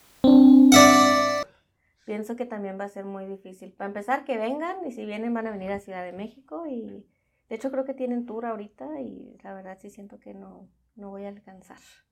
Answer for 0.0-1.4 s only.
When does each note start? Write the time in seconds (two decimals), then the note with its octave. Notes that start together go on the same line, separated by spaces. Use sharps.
0.24 C4 D4
0.72 D5 E5 F#5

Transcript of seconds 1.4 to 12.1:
K-pop. Pienso que también va a ser muy difícil. Para empezar, que vengan y si vienen van a venir a Ciudad de México y de hecho creo que tienen tour ahorita y la verdad sí siento que no, no voy a alcanzar.